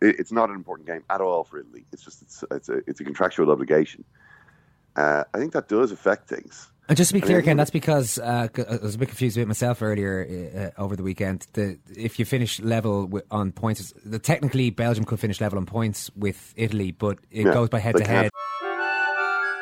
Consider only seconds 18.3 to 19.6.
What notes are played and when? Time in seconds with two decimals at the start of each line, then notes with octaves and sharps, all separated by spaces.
18.34 D5 C#6 E6
18.61 F4 G4 F#5
18.77 D5 G5 A5 F#6
19.15 G4 F#5 D6 F6
19.42 F#6 G#6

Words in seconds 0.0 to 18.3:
It, it's not an important game at all for Italy. It's just it's it's a it's a contractual obligation. Uh, I think that does affect things. And just to be I clear, mean, Ken, that's because uh, I was a bit confused with myself earlier uh, over the weekend. The, if you finish level on points, the, technically Belgium could finish level on points with Italy, but it Yeah, goes by head they to can't head.